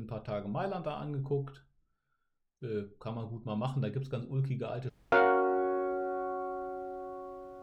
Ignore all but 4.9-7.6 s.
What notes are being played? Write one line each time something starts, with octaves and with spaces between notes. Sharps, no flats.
C#4 F#4 A#4 F5 F#5